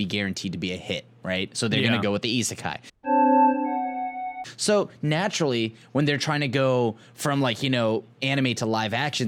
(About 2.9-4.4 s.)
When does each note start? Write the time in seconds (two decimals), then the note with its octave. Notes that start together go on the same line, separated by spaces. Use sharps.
3.05 C4 D4 C5 C#5 A5
3.66 F#5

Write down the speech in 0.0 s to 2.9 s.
guaranteed to be a hit right? So they're going to go with the isekai.